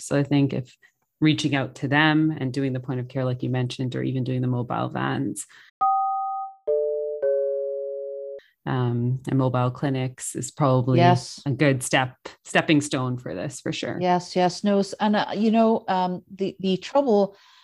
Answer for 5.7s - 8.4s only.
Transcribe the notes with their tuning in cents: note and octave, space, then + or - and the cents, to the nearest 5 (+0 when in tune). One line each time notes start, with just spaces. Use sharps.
G5 -20 D#6 +0
A4 +0 D5 +25
G#4 +0 C#5 +0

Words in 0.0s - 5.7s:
So I think if reaching out to them and doing the point of care, like you mentioned, or even doing the mobile vans